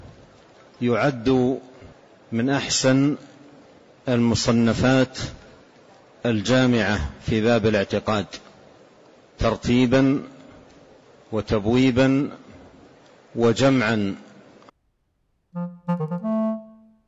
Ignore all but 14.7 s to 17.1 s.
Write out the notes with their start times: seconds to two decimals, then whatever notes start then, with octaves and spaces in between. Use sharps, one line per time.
15.55 F3
15.88 F3
15.99 D#3
16.10 F3
16.22 A3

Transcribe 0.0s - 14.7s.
يعد من أحسن المصنفات الجامعة في باب الاعتقاد ترتيبا وتبويبا وجمعا